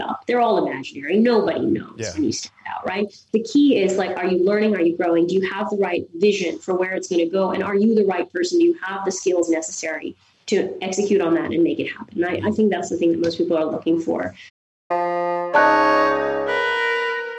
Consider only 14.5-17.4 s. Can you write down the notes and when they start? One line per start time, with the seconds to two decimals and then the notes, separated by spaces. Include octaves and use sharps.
14.90 F3
15.54 C#2 D#4 C#5 D5 A5 F#6
16.48 A#4 B4